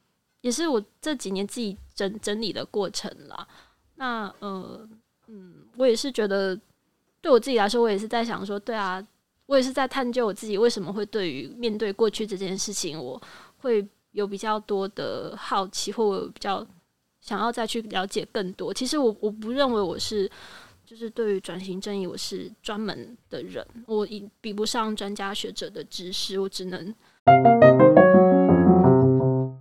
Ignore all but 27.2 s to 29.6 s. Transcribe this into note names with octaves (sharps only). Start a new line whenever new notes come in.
C3 F5
A#3 F5
C3 D#5
D#3 C5
F#3 C#5
F#3
C#4
F2
F#3
C3
C3
C3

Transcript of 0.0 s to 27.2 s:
也是我这几年自己整整理的过程啦。那呃，嗯，我也是觉得，对我自己来说，我也是在想说，对啊，我也是在探究我自己为什么会对于面对过去这件事情，我会有比较多的好奇，或我比较想要再去了解更多。其实我我不认为我是，就是对于转型正义我是专门的人，我比比不上专家学者的知识，我只能